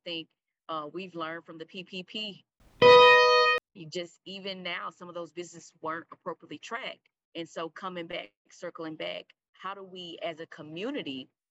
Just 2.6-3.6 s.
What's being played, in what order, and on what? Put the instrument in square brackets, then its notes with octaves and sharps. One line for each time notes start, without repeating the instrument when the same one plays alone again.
[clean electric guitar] B4 [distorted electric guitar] D#5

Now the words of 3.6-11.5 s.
you just even now, some of those businesses weren't appropriately tracked. And so coming back, circling back, how do we as a community